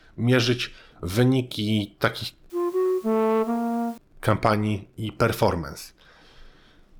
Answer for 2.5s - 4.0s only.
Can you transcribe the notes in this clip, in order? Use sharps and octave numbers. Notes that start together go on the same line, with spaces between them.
F4
F#4
A3
A#3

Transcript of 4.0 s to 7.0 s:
kampanii i performance.